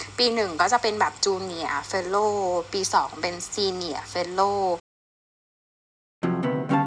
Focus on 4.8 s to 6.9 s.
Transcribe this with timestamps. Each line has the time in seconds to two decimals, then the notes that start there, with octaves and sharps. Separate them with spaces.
6.23 F2 C3 F3 F#3
6.43 D2 C3 D#3 B3
6.69 D3 G3 C#4 A#4 F5 A5